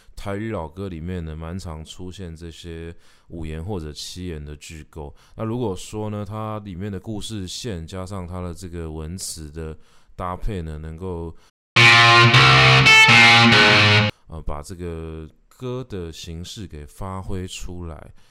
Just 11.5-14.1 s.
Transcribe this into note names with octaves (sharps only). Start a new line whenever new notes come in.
A#2
C2
A4
A#2
G#2